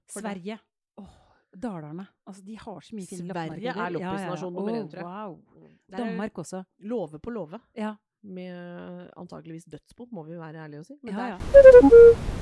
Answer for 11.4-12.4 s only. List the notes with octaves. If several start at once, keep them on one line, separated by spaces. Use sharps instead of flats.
C#5
C5
B4
C#4
A#4